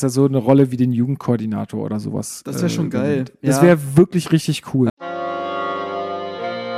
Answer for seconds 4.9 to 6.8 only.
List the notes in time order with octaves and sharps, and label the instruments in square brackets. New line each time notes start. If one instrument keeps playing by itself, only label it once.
[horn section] G2 F3 C#4
A#2 F3 A#3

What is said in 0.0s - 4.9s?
er so eine Rolle wie den Jugendkoordinator oder sowas. Das wär schon geil. übernimmt. Das Ja. wäre wirklich richtig cool.